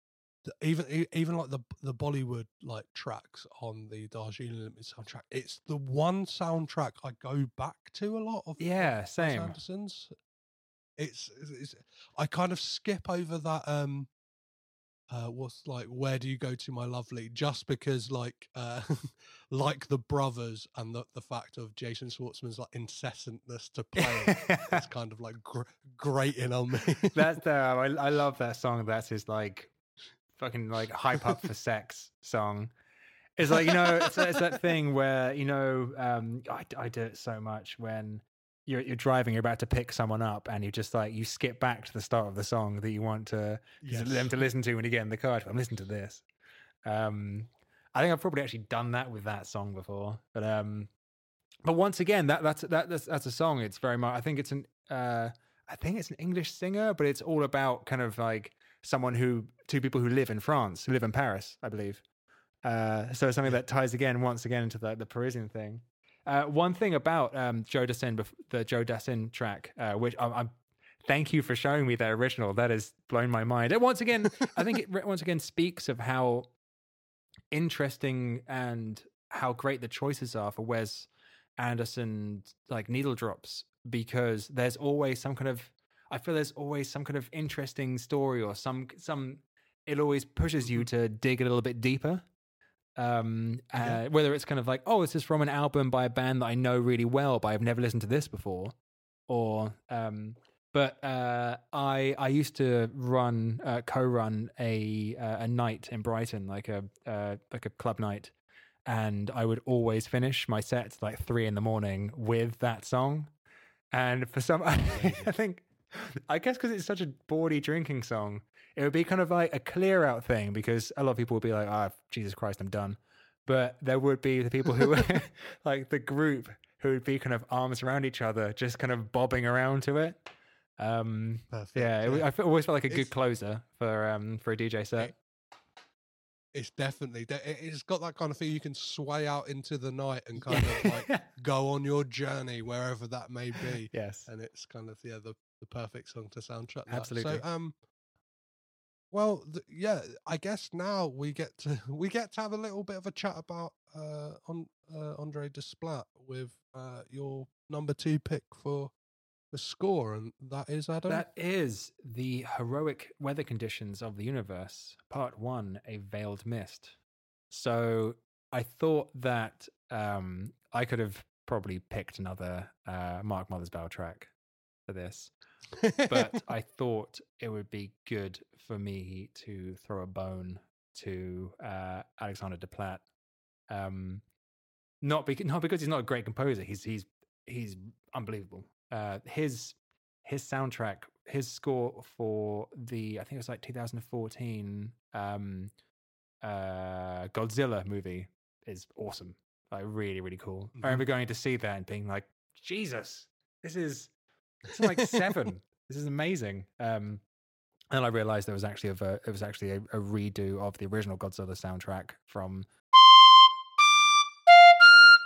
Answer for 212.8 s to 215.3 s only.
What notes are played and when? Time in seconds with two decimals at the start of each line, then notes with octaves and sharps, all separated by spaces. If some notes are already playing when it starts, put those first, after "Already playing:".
212.93 C6
213.78 D6
214.47 F5
214.80 F6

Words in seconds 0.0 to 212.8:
even even like the the Bollywood like tracks on the Darjeeling Limited soundtrack, it's the one soundtrack I go back to a lot of. Yeah, same. Anderson's. It's, it's, it's I kind of skip over that um uh what's like where do you go to my lovely just because like uh like the brothers and the the fact of Jason Schwartzman's like incessantness to play it's kind of like gr- grating on me. That's the I, I love that song. That's his like fucking like hype up for sex song. It's like you know, it's, it's that thing where you know, um, I, I do it so much when you're you're driving, you're about to pick someone up, and you just like you skip back to the start of the song that you want to Yes. them to listen to when you get in the car. I'm listening to this. Um, I think I've probably actually done that with that song before, but um, but once again, that that's that that's, that's a song. It's very much. I think it's an uh, I think it's an English singer, but it's all about kind of like someone who two people who live in France, who live in Paris, I believe. Uh, so something that ties again once again into the the Parisian thing. Uh, one thing about um, Joe Dassin, the Joe Dassin track, uh, which I'm, I'm thank you for showing me the original. That has blown my mind. And once again, I think it once again speaks of how interesting and how great the choices are for Wes Anderson like needle drops because there's always some kind of I feel there's always some kind of interesting story or some some it always pushes you to dig a little bit deeper. Um, uh, whether it's kind of like, oh, this is from an album by a band that I know really well, but I've never listened to this before, or um, but uh, I I used to run uh, co-run a uh, a night in Brighton, like a uh, like a club night, and I would always finish my sets like three in the morning with that song. And for some, I think, I guess because it's such a bawdy drinking song, it would be kind of like a clear out thing because a lot of people would be like, "Ah, Jesus Christ, I'm done." But there would be the people who, were like the group, who would be kind of arms around each other, just kind of bobbing around to it. Um, Perfect, yeah, it. I feel, always felt like a good closer for um for a DJ set. it's definitely it- it's got that kind of thing you can sway out into the night and kind of like go on your journey wherever that may be Yes. and it's kind of yeah the, the perfect song to soundtrack that. Absolutely. so um well th- yeah i guess now we get to we get to have a little bit of a chat about uh on uh, andre desplat with uh your number two pick for the score and that is adam That is the heroic weather conditions of the universe, part one, a veiled mist. So I thought that um, I could have probably picked another uh, Mark Mothersbaugh track for this, but I thought it would be good for me to throw a bone to uh, Alexander Desplat. Um, not because not because he's not a great composer. He's he's he's unbelievable. Uh, his his soundtrack his score for the I think it was like 2014 um, uh, Godzilla movie is awesome. Like really, really cool. I remember going to see that and being like, Jesus, this is is like seven. this is amazing. Um, and I realized there was actually a ver- it was actually a, a redo of the original Godzilla soundtrack from